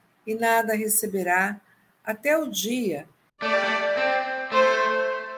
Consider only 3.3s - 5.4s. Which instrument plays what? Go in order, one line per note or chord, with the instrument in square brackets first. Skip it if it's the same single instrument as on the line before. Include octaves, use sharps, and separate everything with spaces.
[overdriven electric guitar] A3 [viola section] D5
[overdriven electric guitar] G3
A3
C4
[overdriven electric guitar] A3 [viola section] C5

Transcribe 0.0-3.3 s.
e nada receberá até o dia